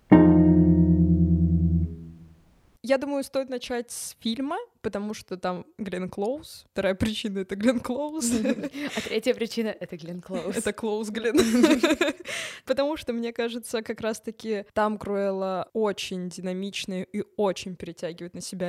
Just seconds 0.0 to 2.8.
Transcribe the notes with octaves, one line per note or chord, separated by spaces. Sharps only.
E2 F3 D#4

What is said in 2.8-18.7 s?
Я думаю, стоит начать с фильма, потому что там Глен Клоуз. Вторая причина— это Глен Клоуз. А третья причина— это Глен Клоуз. Это Клоуз Глен. Потому что, мне кажется, как раз-таки там Круэлла очень динамичная и очень перетягивает на себя